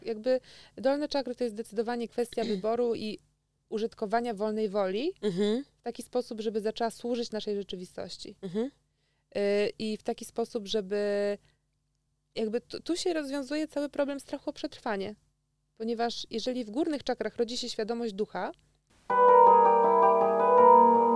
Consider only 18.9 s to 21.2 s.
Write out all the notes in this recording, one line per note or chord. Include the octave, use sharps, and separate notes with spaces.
G3 B4
A#4
G3 G#4
G4
G3 E4
G4
G3 G#4
B4
A#2 A#4
A#2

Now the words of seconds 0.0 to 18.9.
Jakby dolne czakry to jest zdecydowanie kwestia wyboru i użytkowania wolnej woli mhm. w taki sposób, żeby zaczęła służyć naszej rzeczywistości. Mhm. Y, I w taki sposób, żeby jakby tu, tu się rozwiązuje cały problem strachu o przetrwanie. Ponieważ jeżeli w górnych czakrach rodzi się świadomość ducha